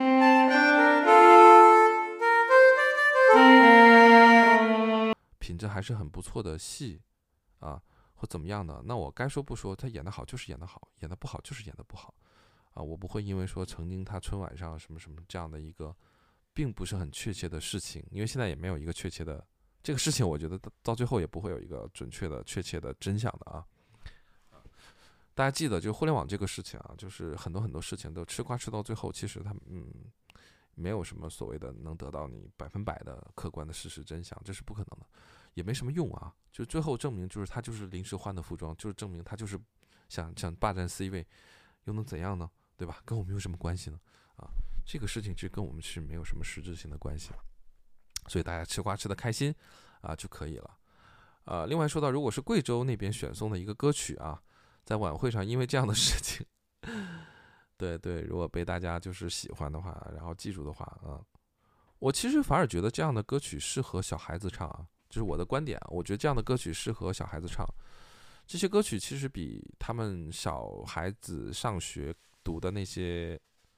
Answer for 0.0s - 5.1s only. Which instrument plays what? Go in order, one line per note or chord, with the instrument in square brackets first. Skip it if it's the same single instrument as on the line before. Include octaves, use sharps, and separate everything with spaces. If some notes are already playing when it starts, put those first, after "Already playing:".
Already playing: [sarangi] C4
[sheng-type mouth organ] A5
[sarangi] D4 [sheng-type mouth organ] G5
[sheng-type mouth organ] A#4
[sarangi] F4 [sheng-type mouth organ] A4
[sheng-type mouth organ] A#4
C5
D5
D5
C5
A4
[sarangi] C4 [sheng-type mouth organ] A#4
[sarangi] A#3
A3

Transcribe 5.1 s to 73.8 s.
品质还是很不错的戏，啊，或怎么样的，那我该说不说，他演的好就是演的好，演的不好就是演的不好，啊，我不会因为说曾经他春晚上什么什么这样的一个并不是很确切的事情，因为现在也没有一个确切的这个事情，我觉得到到最后也不会有一个准确的确切的真相的啊。大家记得，就互联网这个事情啊，就是很多很多事情都吃瓜吃到最后，其实他嗯，没有什么所谓的能得到你百分百的客观的事实真相，这是不可能的，也没什么用啊。就最后证明，就是他就是临时换的服装，就是证明他就是 想想霸占 C 位，又能怎样呢？对吧？跟我们有什么关系呢？啊，这个事情其实跟我们是没有什么实质性的关系，所以大家吃瓜吃的开心啊就可以了。呃，另外说到，如果是贵州那边选送的一个歌曲啊。在晚会上，因为这样的事情，对对，如果被大家就是喜欢的话，然后记住的话，啊，我其实反而觉得这样的歌曲适合小孩子唱啊，就是我的观点，我觉得这样的歌曲适合小孩子唱。这些歌曲其实比他们小孩子上学读的那些